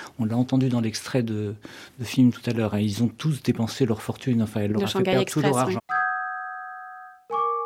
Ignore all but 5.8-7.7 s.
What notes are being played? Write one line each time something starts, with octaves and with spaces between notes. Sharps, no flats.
F#5 D#6 E6 G6 G#6
A#4 G#5 C#6 D6